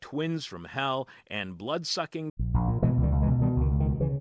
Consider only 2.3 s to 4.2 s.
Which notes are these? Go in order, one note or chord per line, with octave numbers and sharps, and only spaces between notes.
A#1
A#1
A#2
B2 E3 G#3
C#2
D#3 G3
C#2
E3 G#3
B2
B2 D#3 G3
C#2 D#3
C#2
D#3
B2
C#3 E3